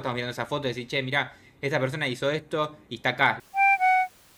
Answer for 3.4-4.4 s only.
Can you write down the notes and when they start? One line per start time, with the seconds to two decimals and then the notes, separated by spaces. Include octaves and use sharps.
3.55 G5
3.79 F#5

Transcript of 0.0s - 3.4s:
estamos mirando esa foto y decir, che, mira, esta persona hizo esto y está acá,